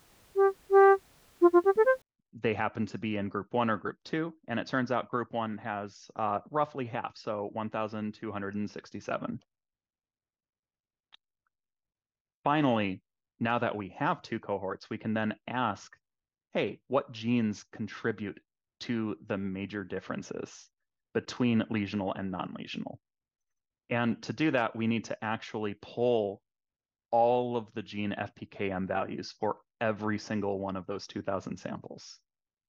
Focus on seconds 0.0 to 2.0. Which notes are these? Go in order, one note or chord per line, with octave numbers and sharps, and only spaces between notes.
G4
G4
F4
F4
G4
A4
C5